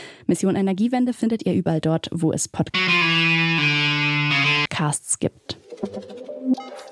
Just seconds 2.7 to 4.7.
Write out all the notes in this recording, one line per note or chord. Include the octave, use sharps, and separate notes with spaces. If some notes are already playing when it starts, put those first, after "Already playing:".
F#3
F3
E3
D3
C#3
D3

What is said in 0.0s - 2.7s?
Mission Energiewende findet ihr überall dort, wo es